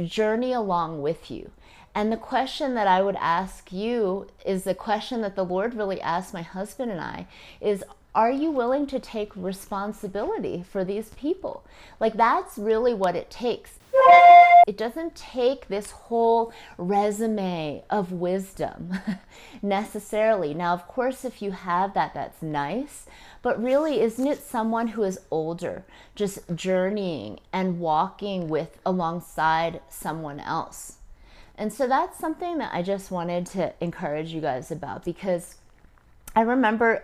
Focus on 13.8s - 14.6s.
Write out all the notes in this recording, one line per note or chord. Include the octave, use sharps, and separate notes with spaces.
C5
C6
F5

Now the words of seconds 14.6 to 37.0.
It doesn't take this whole resume of wisdom necessarily. Now, of course, if you have that, that's nice. But really, isn't it someone who is older, just journeying and walking with alongside someone else? And so that's something that I just wanted to encourage you guys about because I remember